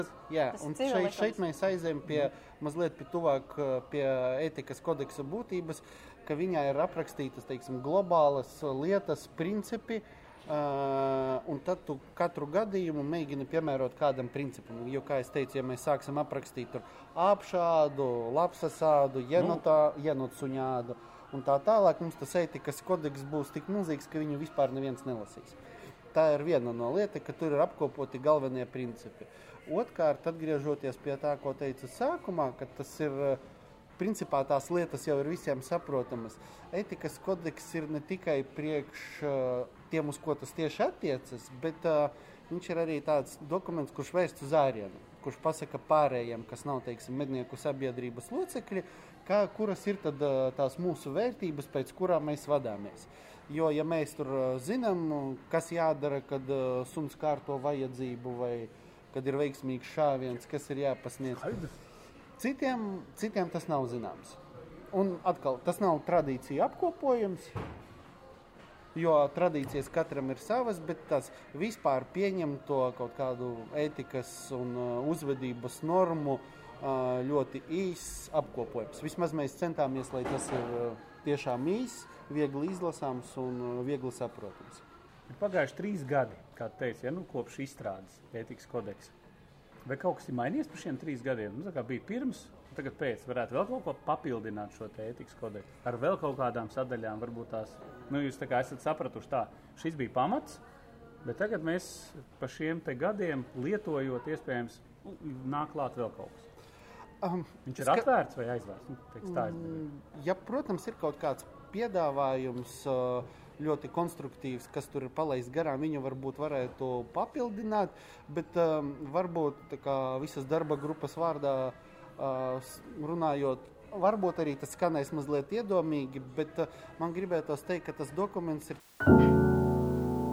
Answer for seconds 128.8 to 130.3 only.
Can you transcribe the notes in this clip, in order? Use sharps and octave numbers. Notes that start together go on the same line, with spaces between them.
F#6
E2 C#3 F#3 A3 F6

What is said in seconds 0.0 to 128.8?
tas, jā, Tas un ir šeit, likums. šeit mēs aizējām pie mazliet pie tuvāk uh, pie ētikas kodeksa būtības, ka viņā ir aprakstītas teiksim, globālas uh, lietas, principi. Uh, un tad tu katru gadījumu mēģini piemērot kādam principam. Jo, kā jau teicu, ja mēs sāksim aprakstīt tur apšādu, lapsasādu, jenotā, jenotsuņādu un tā tālāk, mums tas ētikas kodeks būs tik milzīgs, ka viņu vispār neviens nelasīs. Tā ir viena no lietām, ka tur ir apkopoti galvenie principi. Otrkārt, atgriežoties pie tā, ko teicu sākumā, ka tas ir eh, principā tās lietas jau ir visiem saprotamas. Etikas kodeks ir ne tikai priekš eh, tiem, uz ko tas tieši attiecas, bet uh, viņš ir arī tāds dokuments, kurš vērsts uz ārienu, kurš pasaka pārējiem, kas nav teiksim, mednieku sabiedrības locekļi, kā, kuras ir tad, uh, tās mūsu vērtības, pēc kurām mēs vadāmies. Jo, ja mēs tur zinām, kas jādara, kad suns kārto vajadzību vai kad ir veiksmīgs šāviens, kas ir jāpasniedz. Skaidrs. Citiem, citiem tas nav zināms. Un atkal, tas nav tradīcija apkopojums, jo tradīcijas katram ir savas, bet tas vispār pieņemto kaut kādu ētikas un uh, uzvedības normu uh, ļoti īss apkopojums. Vismaz mēs centāmies, lai tas ir uh, tiešām īss, viegli izlasāms un viegli saprotams. Ir pagājuši trīs gadi, kā tu teici, ja, nu, kopš izstrādes ētikas kodeksa. Vai kaut kas ir mainījies par šiem trīs gadiem? Nu, bija pirms, tagad pēc, varētu vēl kaut ko papildināt šo ētikas kodeksu. Ar vēl kaut kādām sadaļām, varbūt tās, nu, jūs tā kā esat sapratuši tā, šis bija pamats, bet tagad mēs pa šiem gadiem lietojot, iespējams, nāk klāt vēl kaut kas. Um, Viņš ir ska- atvērts vai aizvērts? Nu, teiks, gribēju. Ja, protams, ir kaut kāds piedāvājums, ā, ļoti konstruktīvs, kas tur ir palaists garām, viņu varbūt varētu papildināt, bet um, varbūt kā visas darba grupas vārdā s- runājot. Varbūt arī tas skanēs mazliet iedomīgi, bet uh, man gribētos teikt, ka tas dokuments ir